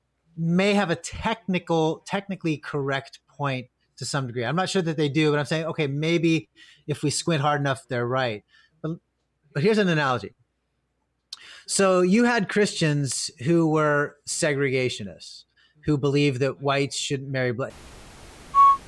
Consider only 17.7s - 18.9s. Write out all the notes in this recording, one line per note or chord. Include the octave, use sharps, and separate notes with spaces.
C#6